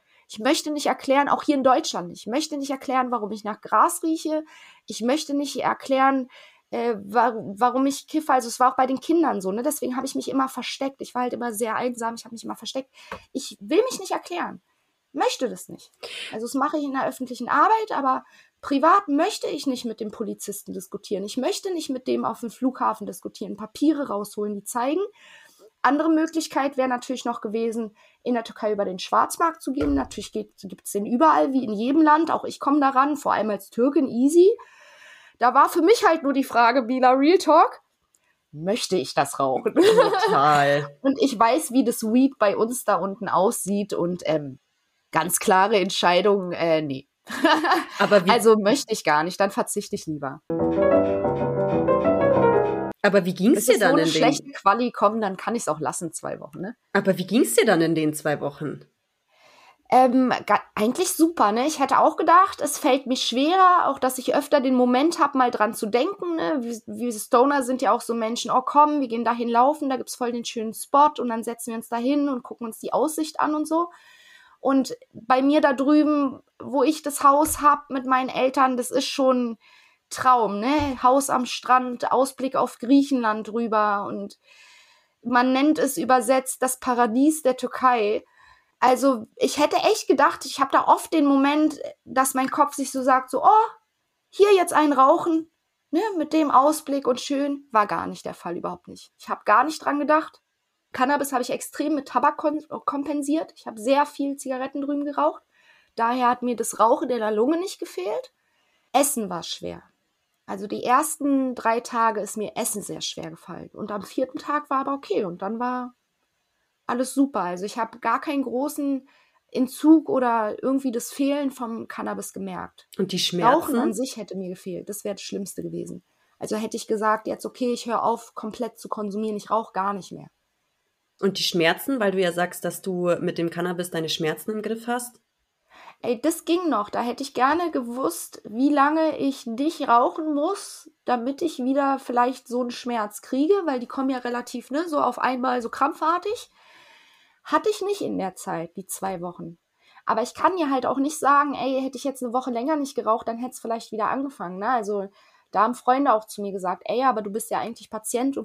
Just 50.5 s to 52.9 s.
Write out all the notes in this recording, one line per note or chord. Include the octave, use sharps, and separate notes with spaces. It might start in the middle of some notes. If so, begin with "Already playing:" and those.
Already playing: E3
E2
G3
C#5
G2 E5
G3
C#2
C#2
G3
E2
G3 C5
G2 E5
C2 C#5
C5
C2
A#4
G3 G#4